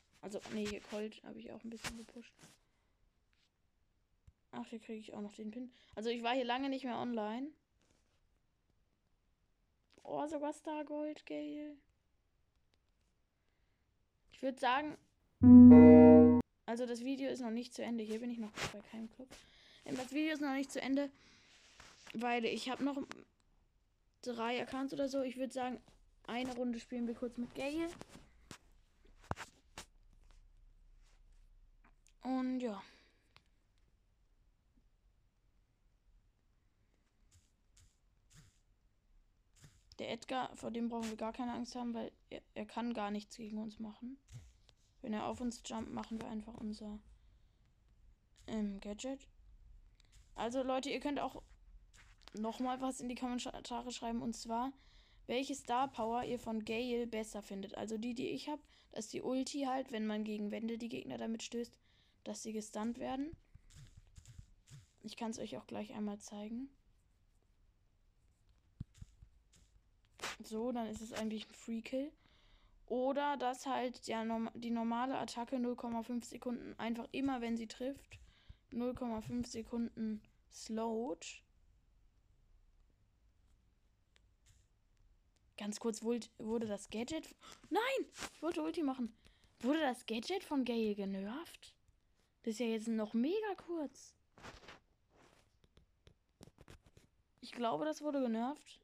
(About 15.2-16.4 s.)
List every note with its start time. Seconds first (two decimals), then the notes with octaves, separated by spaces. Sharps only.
15.41 F#2 B3
15.70 D#3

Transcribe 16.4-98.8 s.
also das Video ist noch nicht zu Ende. Hier bin ich noch bei keinem Club. Ähm, das Video ist noch nicht zu Ende, weil ich habe noch drei Accounts oder so. Ich würde sagen, eine Runde spielen wir kurz mit Gale. Und ja. Der Edgar, vor dem brauchen wir gar keine Angst haben, weil er, er kann gar nichts gegen uns machen. Wenn er auf uns jumpt, machen wir einfach unser ähm, Gadget. Also Leute, ihr könnt auch noch mal was in die Kommentare schreiben und zwar, welche Star Power ihr von Gale besser findet. Also die, die ich habe, dass die Ulti halt, wenn man gegen Wände die Gegner damit stößt, dass sie gestunt werden. Ich kann es euch auch gleich einmal zeigen. So, dann ist es eigentlich ein Free Kill. Oder dass halt der, die normale Attacke 0,5 Sekunden einfach immer, wenn sie trifft, 0,5 Sekunden slowed. Ganz kurz, wurde das Gadget. Nein! Ich wollte Ulti machen. Wurde das Gadget von Gale genervt? Das ist ja jetzt noch mega kurz. Ich glaube, das wurde genervt.